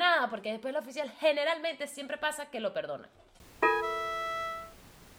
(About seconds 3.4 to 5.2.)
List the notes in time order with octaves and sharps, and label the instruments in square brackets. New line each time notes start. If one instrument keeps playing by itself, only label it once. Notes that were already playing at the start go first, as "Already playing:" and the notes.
[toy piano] F4 A4 A#4 [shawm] G#5
[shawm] E5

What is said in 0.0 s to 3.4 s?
nada, porque después la oficial generalmente siempre pasa que lo perdona.